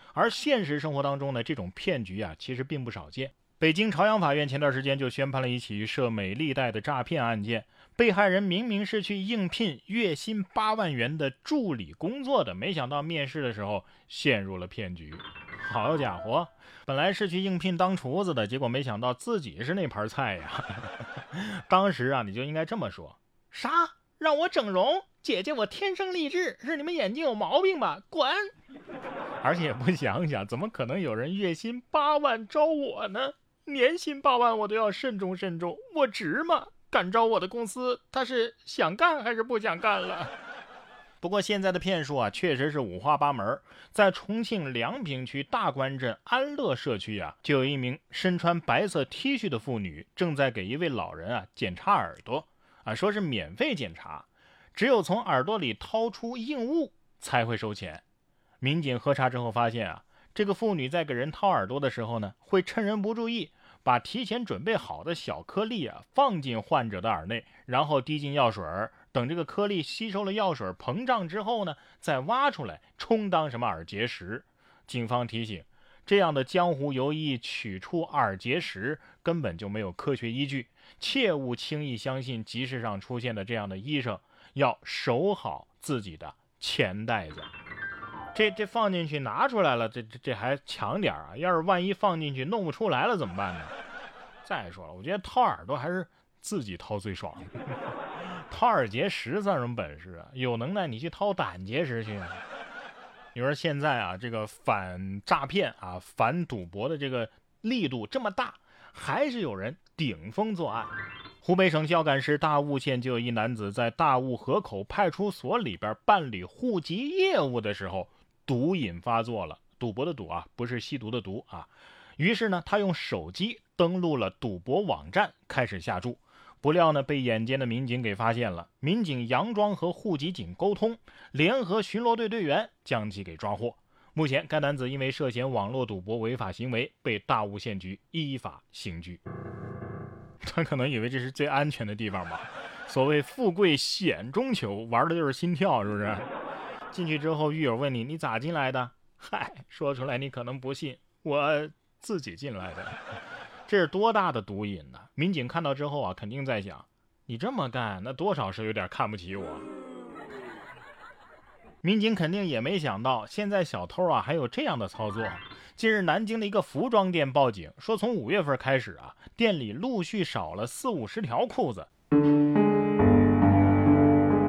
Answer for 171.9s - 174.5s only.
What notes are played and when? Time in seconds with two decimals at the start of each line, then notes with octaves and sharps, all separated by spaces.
172.12 D3
172.55 G#3
172.99 G1
173.42 G2
173.86 D3
174.30 G#3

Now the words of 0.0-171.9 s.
而现实生活当中呢，这种骗局啊，其实并不少见。北京朝阳法院前段时间就宣判了一起涉美丽贷的诈骗案件，被害人明明是去应聘月薪八万元的助理工作的，没想到面试的时候陷入了骗局。好家伙，本来是去应聘当厨子的，结果没想到自己是那盘菜呀！当时啊，你就应该这么说：啥？让我整容？姐姐，我天生丽质，是你们眼睛有毛病吧？滚！而且也不想想，怎么可能有人月薪八万招我呢？年薪八万，我都要慎重慎重，我值吗？敢招我的公司，他是想干还是不想干了？不过现在的骗术啊，确实是五花八门。在重庆梁平区大关镇安乐社区啊，就有一名身穿白色 T 恤的妇女，正在给一位老人啊检查耳朵 啊，说是免费检查，只有从耳朵里掏出硬物才会收钱。民警核查之后发现啊，这个妇女在给人掏耳朵的时候呢，会趁人不注意。把提前准备好的小颗粒啊放进患者的耳内，然后滴进药水，等这个颗粒吸收了药水膨胀之后呢，再挖出来充当什么耳结石。警方提醒，这样的江湖游医取出耳结石根本就没有科学依据，切勿轻易相信集市上出现的这样的医生，要守好自己的钱袋子。这这放进去拿出来了，这这这还强点啊！要是万一放进去弄不出来了怎么办呢？再说了，我觉得掏耳朵还是自己掏最爽。掏耳结石算什么本事啊？有能耐你去掏胆结石去。你说现在啊，这个反诈骗啊、反赌博的这个力度这么大，还是有人顶风作案。湖北省孝感市大悟县就有一男子在大悟河口派出所里边办理户籍业务的时候。毒瘾发作了，赌博的赌啊，不是吸毒的毒啊。于是呢，他用手机登录了赌博网站，开始下注。不料呢，被眼尖的民警给发现了。民警佯装和户籍警沟通，联合巡逻队队员将其给抓获。目前，该男子因为涉嫌网络赌博违法行为，被大悟县局依法刑拘。他可能以为这是最安全的地方吧？所谓富贵险中求，玩的就是心跳，是不是？进去之后，狱友问你：“你咋进来的？”嗨，说出来你可能不信，我自己进来的。这是多大的毒瘾呢？民警看到之后啊，肯定在想：你这么干，那多少是有点看不起我。民警肯定也没想到，现在小偷啊还有这样的操作。近日，南京的一个服装店报警说，从五月份开始啊，店里陆续少了四五十条裤子。